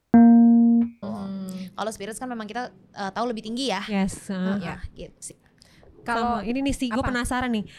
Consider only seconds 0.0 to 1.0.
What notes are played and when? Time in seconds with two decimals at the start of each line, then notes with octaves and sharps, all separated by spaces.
0.14 A#3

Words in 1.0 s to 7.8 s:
Hmm. Kalau spirits kan memang kita eh, tahu lebih tinggi ya. yes. uh. Ya gitu sih. Kalau ini nih sih gue penasaran nih.